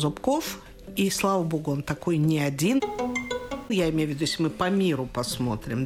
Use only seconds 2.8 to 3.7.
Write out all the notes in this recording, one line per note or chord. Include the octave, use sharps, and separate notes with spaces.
G#4
B3
C6
B4
C#4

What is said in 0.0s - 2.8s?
Зубков, и слава богу, он такой не один,